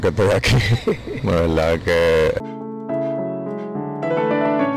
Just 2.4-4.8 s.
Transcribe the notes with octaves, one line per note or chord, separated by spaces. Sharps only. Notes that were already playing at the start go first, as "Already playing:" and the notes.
Already playing: C#3 A3 E4
A3
C#3 E4 E5
F#3
G#3
D3
E3 E4 E5
B4
A3 A4
A3 D4 D5
E5
D4 D5
A2 C#4 C#5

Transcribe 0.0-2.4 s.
que estoy aquí. La verdad que